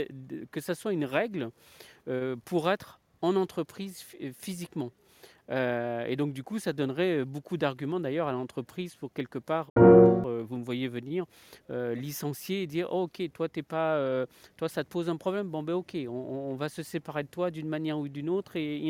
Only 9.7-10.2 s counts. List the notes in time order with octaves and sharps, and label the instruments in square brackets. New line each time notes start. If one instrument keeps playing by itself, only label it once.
[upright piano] A#2 F#3 A#4